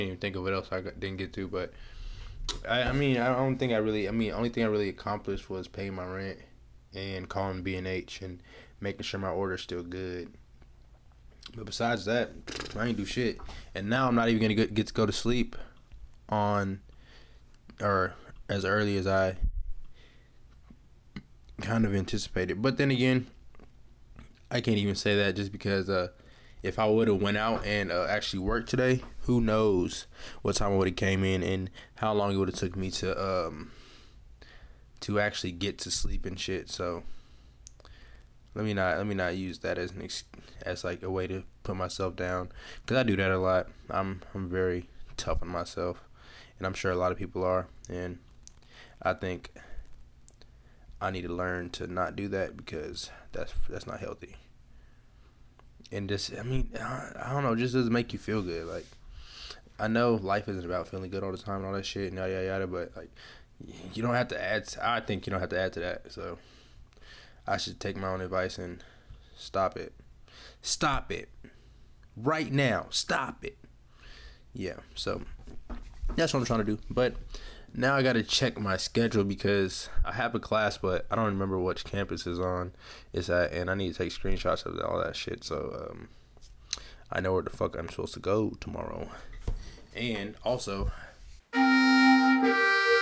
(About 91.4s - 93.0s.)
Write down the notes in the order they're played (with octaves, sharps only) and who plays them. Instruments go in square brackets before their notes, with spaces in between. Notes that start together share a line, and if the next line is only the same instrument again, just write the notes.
[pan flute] C4 [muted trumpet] A#4
[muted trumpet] G4 [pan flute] A#4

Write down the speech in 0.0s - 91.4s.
even think of what else I didn't get to, but I, I mean, I don't think I really. I mean, only thing I really accomplished was paying my rent and calling B and H and making sure my order's still good. But besides that, I ain't do shit. And now I'm not even gonna get to go to sleep on or as early as I kind of anticipated. But then again, I can't even say that just because uh, if I would have went out and uh, actually worked today, who knows what time I would have came in and how long it would have took me to um to actually get to sleep and shit. So let me not let me not use that as an ex- as like a way to put myself down because I do that a lot. I'm I'm very tough on myself, and I'm sure a lot of people are, and I think I need to learn to not do that because that's that's not healthy and just I mean I don't know, just doesn't make you feel good. Like I know life isn't about feeling good all the time and all that shit and yada yada yada, but like you don't have to add. To, I think you don't have to add to that. So I should take my own advice and stop it. Stop it right now. Stop it. Yeah. So that's what I'm trying to do. But now I got to check my schedule because I have a class, but I don't remember which campus is on. Is at, and I need to take screenshots of all that shit. So um, I know where the fuck I'm supposed to go tomorrow. And also,